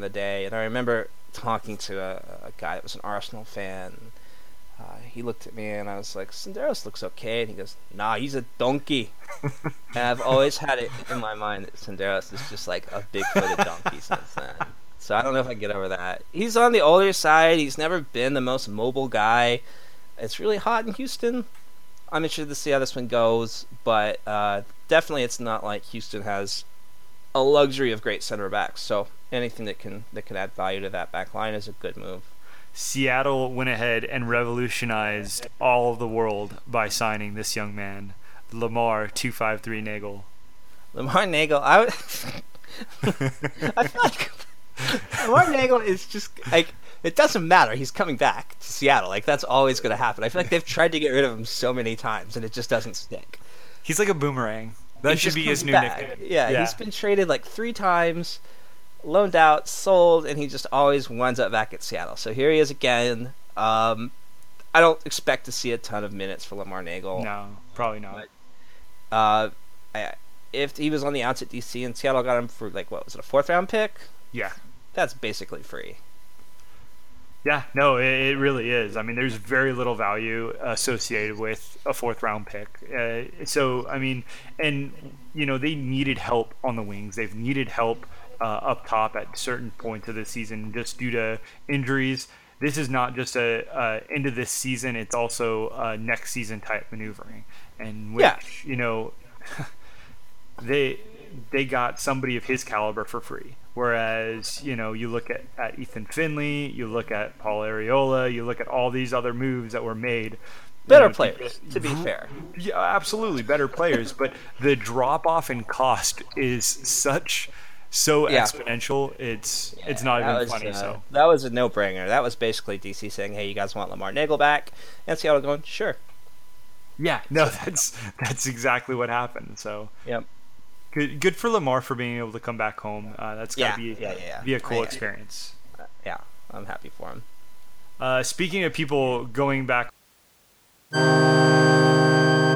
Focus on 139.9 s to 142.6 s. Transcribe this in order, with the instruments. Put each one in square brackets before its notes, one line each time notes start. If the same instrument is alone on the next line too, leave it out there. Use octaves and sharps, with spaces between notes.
[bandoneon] C3 D#3 G6